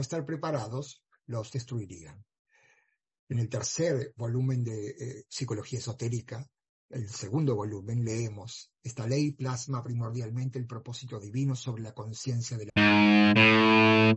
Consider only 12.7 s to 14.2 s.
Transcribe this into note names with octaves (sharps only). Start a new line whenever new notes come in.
G#2
A2